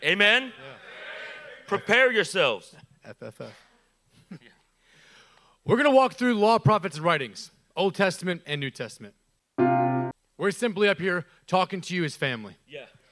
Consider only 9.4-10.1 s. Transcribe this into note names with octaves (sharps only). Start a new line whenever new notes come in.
C3 F4